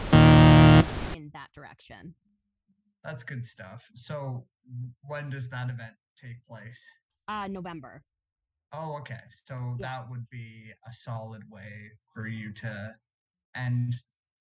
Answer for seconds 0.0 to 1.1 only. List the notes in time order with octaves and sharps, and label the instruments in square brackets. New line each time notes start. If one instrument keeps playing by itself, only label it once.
[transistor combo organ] D#2 A#2 D#3